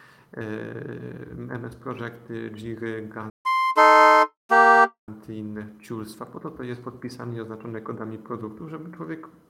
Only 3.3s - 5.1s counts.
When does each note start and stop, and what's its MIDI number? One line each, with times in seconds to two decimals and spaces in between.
3.46 3.70 84
3.77 4.22 63
3.77 4.22 69
3.77 4.22 84
4.51 4.84 58
4.51 4.84 67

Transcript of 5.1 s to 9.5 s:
inne ciulstwa. Po to to jest podpisane i oznaczone kodami produktów, żeby człowiek